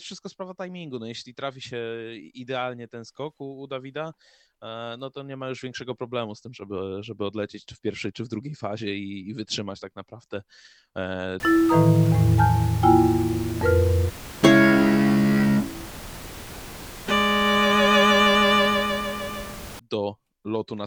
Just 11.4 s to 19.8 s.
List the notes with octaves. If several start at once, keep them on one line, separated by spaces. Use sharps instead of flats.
E4 A6
A2 D#3 E3 B4 A#5 D#6
E2 A2
G#5 A5 F6 G6
A#3 E4 F4 G5 G#5
F2 A#4 B4 F6
C#3 G#3 E4 C#5 F5
G#3 D5